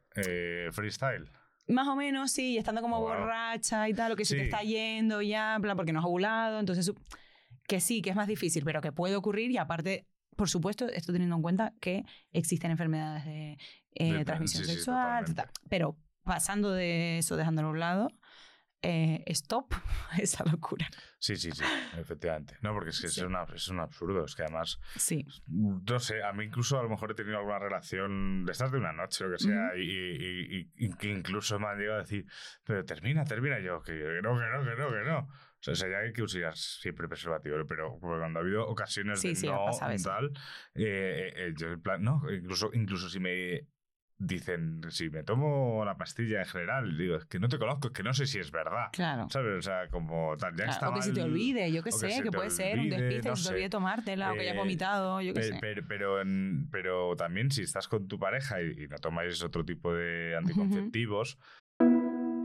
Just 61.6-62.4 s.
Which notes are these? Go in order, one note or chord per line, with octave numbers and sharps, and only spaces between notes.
B3 E4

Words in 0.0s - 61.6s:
eh, freestyle. Más o menos, sí, estando como Wow. borracha y tal, o que se te Sí. está yendo ya, en plan, porque no has ovulado, entonces que sí, que es más difícil, pero que puede ocurrir y aparte, por supuesto, esto teniendo en cuenta que existen enfermedades de, eh, De- transmisión sí, sexual, pero pasando de eso, dejándolo a un lado, eh, stop esa locura. Sí, sí, sí, efectivamente. No, porque es que Sí. es, una- es un absurdo. Es que además Sí, No sé, a mí incluso a lo mejor he tenido alguna relación de estas de una noche o lo que sea, y, que incluso me han llegado a decir, pero termina, termina, Y yo, que no, que no, que no, que no. O sea, ya hay que usar siempre preservativo, pero cuando ha habido ocasiones Sí, de sí, no tal, eh, eh, eh, yo en plan, no, incluso, incluso si me dicen, si me tomo la pastilla en general, digo, es que no te conozco, es que no sé si es verdad. Claro. ¿Sabes? O sea, como tal, ya Claro, está o que se te mal- olvide, yo qué sé, que te puede ser un olvide, despiste, no que se te sé. olvide tomártela, o que hayas Eh, vomitado, yo qué sé. Pero, pero, pero también si estás con tu pareja y, y no tomáis otro tipo de anticonceptivos,